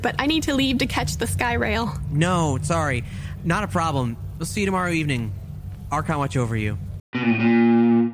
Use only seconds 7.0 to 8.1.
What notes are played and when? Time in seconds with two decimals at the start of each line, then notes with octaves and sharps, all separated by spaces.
7.15 B2
7.23 A#2
7.31 A2
7.40 A#2